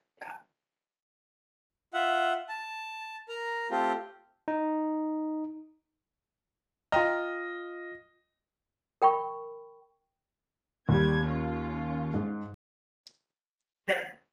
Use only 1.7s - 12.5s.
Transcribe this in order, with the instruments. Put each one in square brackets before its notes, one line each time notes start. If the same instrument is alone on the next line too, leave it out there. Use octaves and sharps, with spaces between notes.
[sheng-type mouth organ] F4 E5 F#5
A5
A#4 A#5
A3 C4 F4 G4
[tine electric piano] D#4
[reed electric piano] F4 F6 [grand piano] D#5 [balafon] G5 A#5
[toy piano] A#4 G5 B5 C#6
[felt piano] D#2 [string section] G3 G#6
[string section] C#4 F4
[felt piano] G#2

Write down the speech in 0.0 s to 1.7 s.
Yeah.